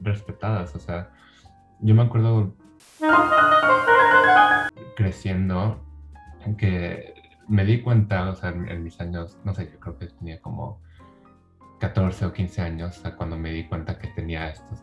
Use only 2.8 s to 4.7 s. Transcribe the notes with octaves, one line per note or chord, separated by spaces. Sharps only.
D#4
F6
F4 C6 D#6
D#5
D#6 F#6
D#5
C#6 F6
C5
A#4 F#6
C5
A#4 G#6
C5 F#6
F#5 G#6
G#5 D#6 F#6
G#6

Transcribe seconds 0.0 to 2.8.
respetadas. O sea, yo me acuerdo